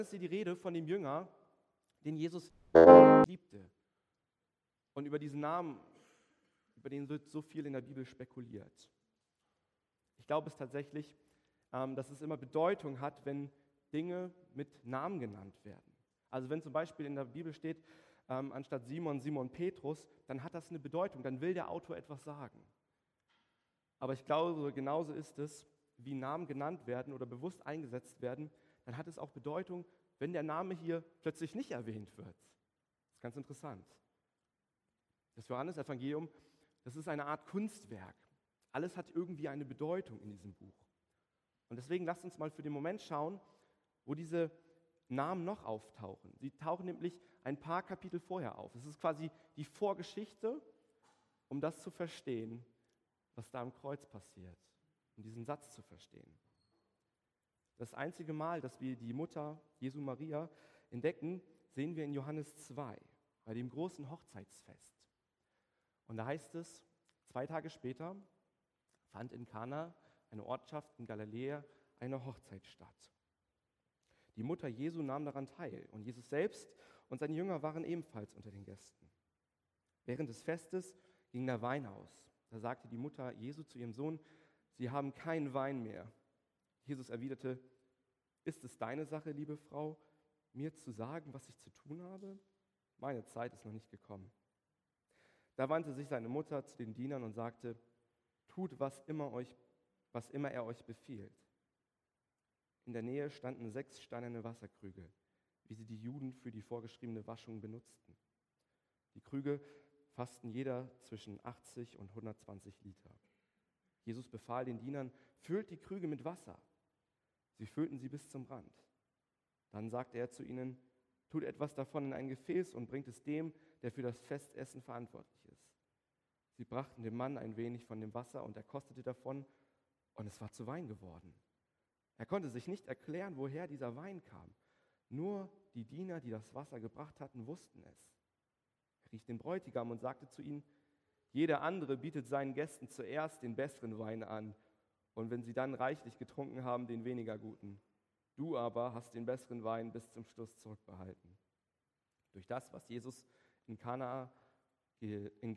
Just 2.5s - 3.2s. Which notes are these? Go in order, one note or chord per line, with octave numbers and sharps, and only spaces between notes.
E2
F2 D#3 G#3 C4